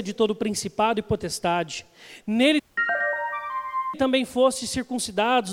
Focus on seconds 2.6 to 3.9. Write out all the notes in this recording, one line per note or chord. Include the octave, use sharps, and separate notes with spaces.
F6 A#6
F5 G6
D5
A#6
A#5
D6
C6
C6